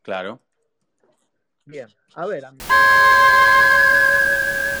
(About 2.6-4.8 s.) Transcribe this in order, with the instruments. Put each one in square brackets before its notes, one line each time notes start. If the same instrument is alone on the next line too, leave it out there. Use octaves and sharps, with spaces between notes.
[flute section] C#5 G6 G#6 [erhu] C6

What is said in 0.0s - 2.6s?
Claro. Bien. A ver,